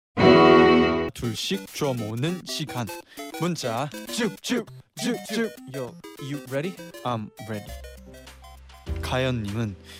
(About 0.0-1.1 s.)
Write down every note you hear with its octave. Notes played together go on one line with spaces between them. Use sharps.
E2 F#4